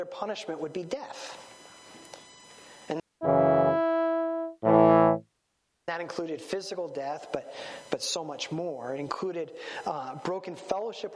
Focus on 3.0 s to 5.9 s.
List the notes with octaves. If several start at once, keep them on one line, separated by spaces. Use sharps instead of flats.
F#2 C#3 E3 E4
A2 E3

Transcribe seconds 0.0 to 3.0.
punishment would be death. And